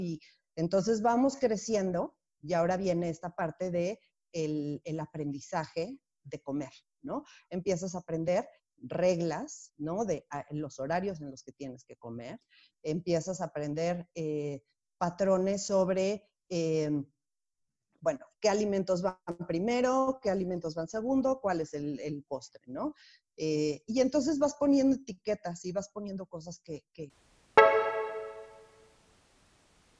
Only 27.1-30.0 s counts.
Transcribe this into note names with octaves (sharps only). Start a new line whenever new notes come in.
A4 C#5 E5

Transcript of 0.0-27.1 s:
Y entonces vamos creciendo y ahora viene esta parte de el, aprendizaje de comer, ¿no? Empiezas a aprender reglas, ¿no? De los horarios en los que tienes que comer. Empiezas a aprender eh, patrones sobre eh, bueno, qué alimentos van primero, qué alimentos van segundo, cuál es el, postre, ¿no? Eh, y entonces vas poniendo etiquetas y vas poniendo cosas que,